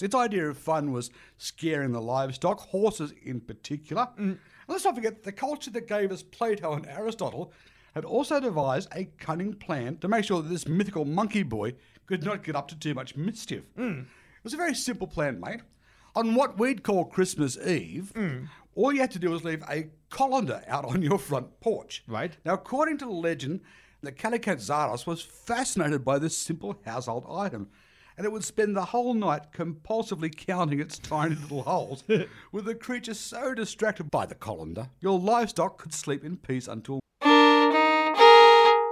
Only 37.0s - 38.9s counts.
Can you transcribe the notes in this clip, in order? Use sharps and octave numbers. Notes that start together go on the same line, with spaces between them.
D4 A#4
D#4
G#4 A#4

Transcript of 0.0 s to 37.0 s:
Its idea of fun was scaring the livestock, horses in particular. And let's not forget the culture that gave us Plato and Aristotle had also devised a cunning plan to make sure that this mythical monkey boy could not get up to too much mischief. It was a very simple plan, mate. On what we'd call Christmas Eve, mm. all you had to do was leave a colander out on your front porch. Right. Now, according to the legend, the Zaros was fascinated by this simple household item, and it would spend the whole night compulsively counting its tiny little holes, with the creature so distracted by the colander, your livestock could sleep in peace until